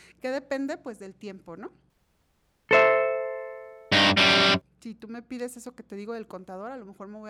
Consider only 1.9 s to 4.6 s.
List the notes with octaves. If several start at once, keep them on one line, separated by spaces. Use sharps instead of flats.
A4 C5 E5
G2 D#4
F#2 G3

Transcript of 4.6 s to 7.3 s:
Si tú me pides eso que te digo del contador, a lo mejor me voy